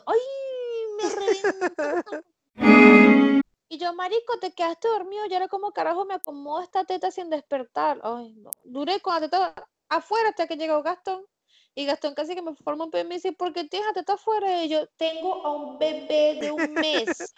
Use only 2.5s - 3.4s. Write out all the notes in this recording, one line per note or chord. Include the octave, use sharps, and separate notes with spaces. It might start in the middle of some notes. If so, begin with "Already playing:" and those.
G#3 A3 B3 D4 D#4 G#4
C#4